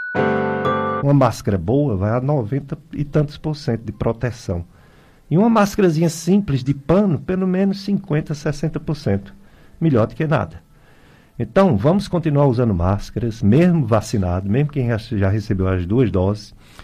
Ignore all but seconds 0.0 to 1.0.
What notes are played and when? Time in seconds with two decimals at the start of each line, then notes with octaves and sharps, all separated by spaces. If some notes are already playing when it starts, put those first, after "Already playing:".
Already playing: F#6
0.15 G2 D3 A3 C4 G4
0.65 G2 D3 A3 C4 G4 D6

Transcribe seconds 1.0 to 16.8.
Uma máscara boa vai a 90 e tantos por cento de proteção. E uma máscarazinha simples de pano, pelo menos 50%, 60%. Melhor do que nada. Então, vamos continuar usando máscaras, mesmo vacinado, mesmo quem já recebeu as duas doses.